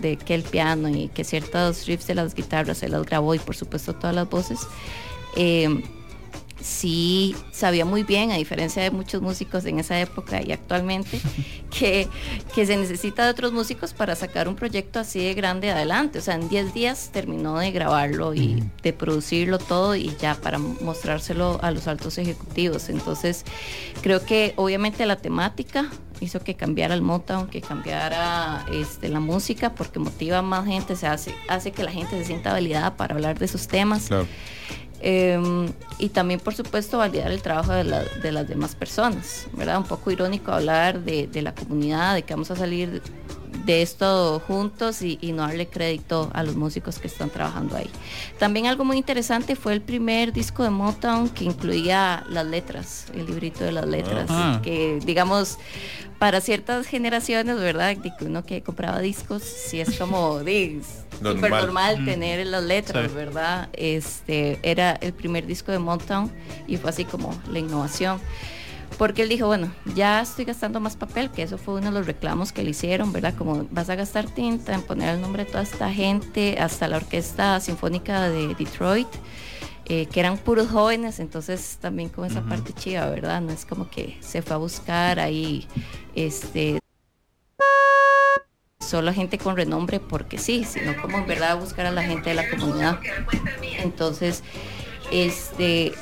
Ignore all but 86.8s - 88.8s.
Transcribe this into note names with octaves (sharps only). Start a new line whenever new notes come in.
C#5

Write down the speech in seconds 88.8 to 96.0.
solo gente con renombre porque sí, sino como en verdad buscar a la gente de la comunidad. Entonces, este,